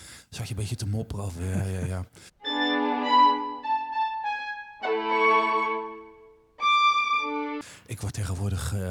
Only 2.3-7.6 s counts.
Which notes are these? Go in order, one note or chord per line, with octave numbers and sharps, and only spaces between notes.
B3 D4 G#4 A6
B5
A5
A5
G#5
A3 E4 A4 F#5
C#6
D6
D4 A4